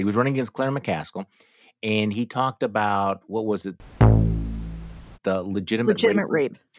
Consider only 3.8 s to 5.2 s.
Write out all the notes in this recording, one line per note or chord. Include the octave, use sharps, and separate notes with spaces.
A1